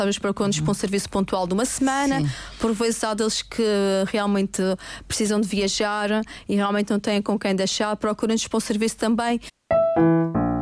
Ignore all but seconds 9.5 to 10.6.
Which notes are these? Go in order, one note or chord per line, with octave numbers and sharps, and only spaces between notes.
E5
E3
A#1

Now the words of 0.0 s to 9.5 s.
Às vezes procuram-nos uhum. para um serviço pontual de uma semana, Sim. por vezes há deles que realmente precisam de viajar e realmente não têm com quem deixar, procuram-nos para um serviço também